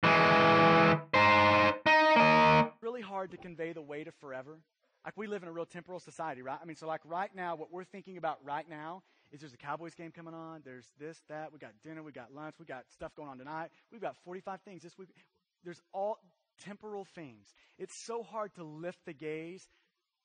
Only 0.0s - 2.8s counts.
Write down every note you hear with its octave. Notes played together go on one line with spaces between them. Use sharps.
E3 G#3
D#4 C5
D#4
A#3 D#5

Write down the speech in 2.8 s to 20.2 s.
really hard to convey the weight of forever. Like, we live in a real temporal society, right? I mean, so like right now, what we're thinking about right now is there's a Cowboys game coming on, there's this, that, we got dinner, we got lunch, we got stuff going on tonight, we've got 45 things this week. There's all temporal things. It's so hard to lift the gaze